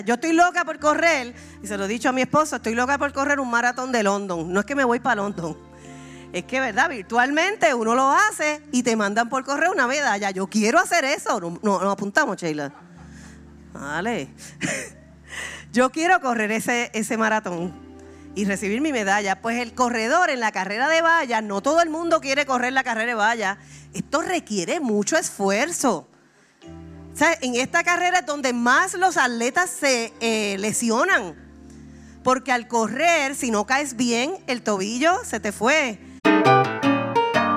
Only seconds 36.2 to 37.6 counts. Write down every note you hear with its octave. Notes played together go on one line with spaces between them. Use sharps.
G3 A3 D#4 G#4
C3 G4 B4 G5
A2
A#2 G3 C#4
A#4
G2 A#3 D#5